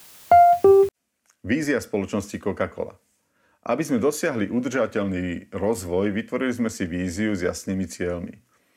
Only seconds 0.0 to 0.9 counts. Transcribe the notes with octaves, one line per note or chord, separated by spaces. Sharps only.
F5
G4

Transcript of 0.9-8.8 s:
Vízia spoločnosti Coca-Cola. Aby sme dosiahli udržateľný rozvoj, vytvorili sme si víziu s jasnými cieľmi.